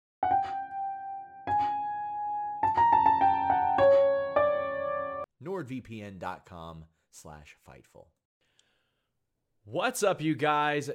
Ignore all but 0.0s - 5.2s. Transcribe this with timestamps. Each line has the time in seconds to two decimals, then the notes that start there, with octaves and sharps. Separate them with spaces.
0.23 F#5
0.31 G5
1.47 G#5
2.63 A5
2.77 A#5
2.93 A5
3.06 A5
3.21 G5
3.50 F#5
3.78 C#5
4.36 D5